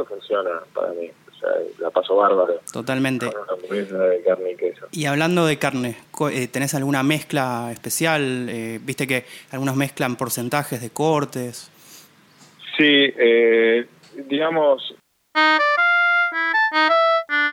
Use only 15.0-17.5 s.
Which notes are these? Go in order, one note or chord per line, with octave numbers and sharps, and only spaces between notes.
D#4
D5
F5
E4
A5
D#4
E5
D4